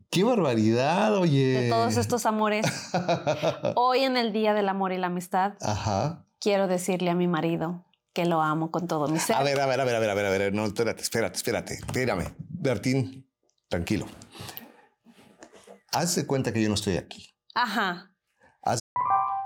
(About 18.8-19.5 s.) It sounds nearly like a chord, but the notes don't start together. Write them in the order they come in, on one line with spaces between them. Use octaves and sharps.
B5 C6 D6 G5